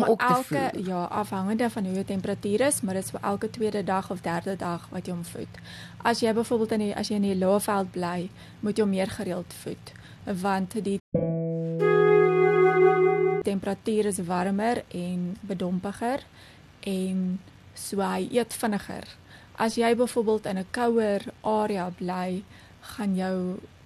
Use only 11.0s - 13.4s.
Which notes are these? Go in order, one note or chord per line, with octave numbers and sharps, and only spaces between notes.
E3
F#4 G#4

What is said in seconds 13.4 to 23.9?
temperatuur is warmer en bedompiger en so hy eet vinniger As jy byvoorbeeld in 'n kouer area bly, gaan jou